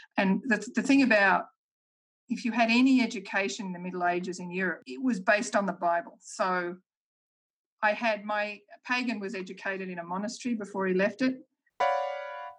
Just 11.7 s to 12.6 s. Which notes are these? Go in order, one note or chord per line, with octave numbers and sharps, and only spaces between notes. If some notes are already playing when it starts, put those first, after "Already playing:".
C#5 D5 F5 F#5 B5